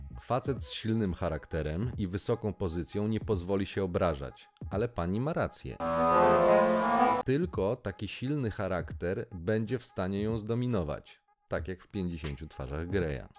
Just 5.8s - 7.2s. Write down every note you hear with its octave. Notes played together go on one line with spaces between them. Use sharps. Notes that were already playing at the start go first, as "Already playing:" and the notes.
Already playing: E2
B3
F3
G#3
A3
A2 G#3
A3
E3 A#3
B3